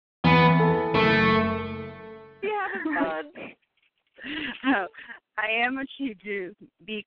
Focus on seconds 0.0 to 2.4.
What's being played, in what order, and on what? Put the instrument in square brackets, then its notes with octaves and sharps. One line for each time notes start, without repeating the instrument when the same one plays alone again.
[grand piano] E2 [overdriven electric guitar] B3
[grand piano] A4
[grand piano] F#1 [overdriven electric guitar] A3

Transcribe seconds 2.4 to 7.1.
you having oh. fun? Oh, I am a to be